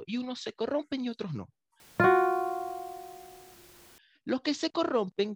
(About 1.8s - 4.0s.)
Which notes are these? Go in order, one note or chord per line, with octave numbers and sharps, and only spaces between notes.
F4 F#4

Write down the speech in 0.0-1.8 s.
Y unos se corrompen y otros no.